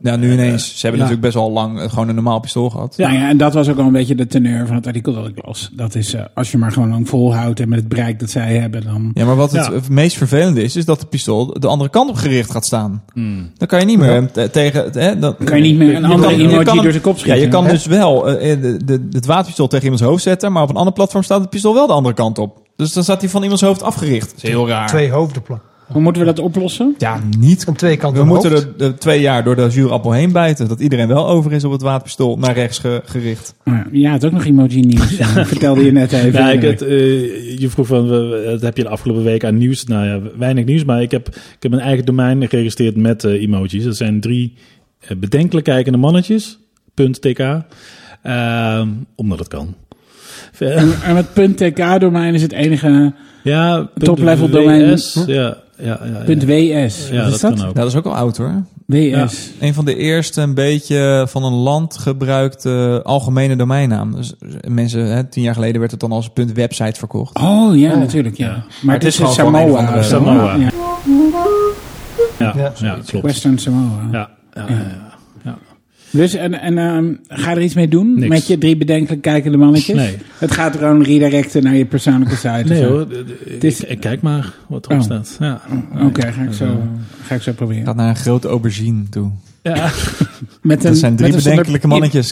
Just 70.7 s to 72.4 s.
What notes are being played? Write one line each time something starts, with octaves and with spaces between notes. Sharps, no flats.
F4
C#4
D#4
F4
G#4
A#4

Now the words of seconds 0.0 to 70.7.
Nou, nu ineens. Ze hebben ja. natuurlijk best wel lang eh, gewoon een normaal pistool gehad. Ja. Ja, en dat was ook al een beetje de teneur van het artikel dat ik las. Dat is, eh, als je maar gewoon lang volhoudt en met het bereik dat zij hebben, dan... Ja, maar wat het Ja. eh, meest vervelende is, is dat de pistool de andere kant op gericht gaat staan. Dan kan je niet meer eh, te- tegen... Hè, dan, Kan je niet meer een andere kan- emoji hem- door zijn kop Ja, schieten. je kan dus wel eh, de, de, het waterpistool tegen iemands hoofd zetten, maar op een ander platform staat het pistool wel de andere kant op. Dus dan staat hij van iemands hoofd afgericht. Dat is heel raar. Twee hoofdenplan. Hoe moeten we dat oplossen? Ja, niet. Een twee kanten We moeten er de twee jaar door de zure appel heen bijten. Dat iedereen wel over is op het waterpistool naar rechts ge- gericht. Ja, ja, het ook nog emoji nieuws. Ja. Vertelde je net even. Ja, ik, het, eh, je vroeg van, we- wat heb je de afgelopen week aan nieuws? Nou ja, weinig nieuws, maar ik heb, ik heb een eigen domein geregistreerd met eh, emojis. Dat zijn drie eh, bedenkelijk kijkende mannetjes, punt .tk, Ehm, omdat het kan. En, en het .tk-domein is het enige ja, Top-level domein. WS, Ja, ja, ja, ja. .ws. Ja, Wat is dat dat? kan ook. Ja, dat is ook al oud hoor. WS. Een van de eerste een beetje van een land gebruikte algemene domeinnaam. Dus mensen, hè, tien jaar geleden werd het dan als een .website verkocht. Oh ja, natuurlijk. Ja. Maar, het is, Samoa. de- of zo, Samoa, hè?